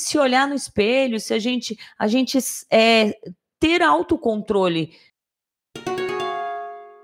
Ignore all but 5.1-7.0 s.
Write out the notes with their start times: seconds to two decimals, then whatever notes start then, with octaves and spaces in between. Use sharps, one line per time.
5.75 A#4
5.87 F#4
5.98 C#5
6.09 G#4
6.20 F5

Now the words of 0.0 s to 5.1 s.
se olhar no espelho, se a gente a gente é, ter autocontrole